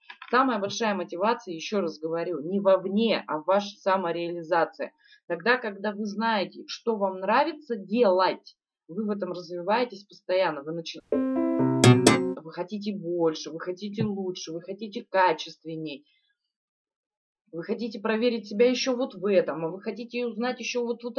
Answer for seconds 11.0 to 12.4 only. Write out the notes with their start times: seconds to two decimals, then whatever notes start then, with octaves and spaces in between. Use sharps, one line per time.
11.12 C4
11.36 E4
11.59 C3
11.83 B2 F#3
12.06 D2 D3 C4